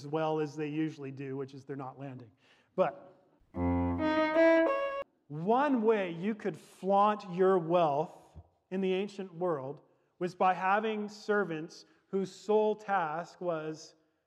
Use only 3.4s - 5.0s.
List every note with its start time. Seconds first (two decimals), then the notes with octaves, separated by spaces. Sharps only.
3.55 F2
4.01 D#4
4.34 E4
4.68 C#5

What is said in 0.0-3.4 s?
well as they usually do, which is they're not landing. But